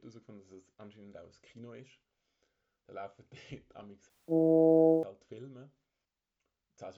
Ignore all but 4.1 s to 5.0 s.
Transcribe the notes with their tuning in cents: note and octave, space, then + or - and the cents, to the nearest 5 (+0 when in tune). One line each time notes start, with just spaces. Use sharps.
E3 -35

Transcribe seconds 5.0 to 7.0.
halt Filme. Hast